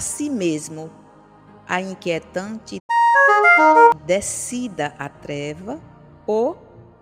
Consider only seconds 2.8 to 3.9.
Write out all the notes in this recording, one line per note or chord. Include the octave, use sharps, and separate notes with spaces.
A#5
C#5
G#4
F5
D#4
A#4